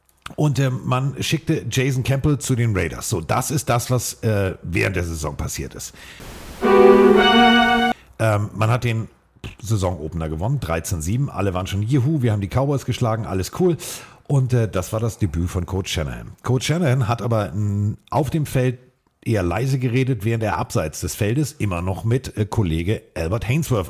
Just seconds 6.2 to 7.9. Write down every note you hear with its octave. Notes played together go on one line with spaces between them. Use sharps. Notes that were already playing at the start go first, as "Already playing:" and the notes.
G#3 B3 F#4 G4
A#3 F#5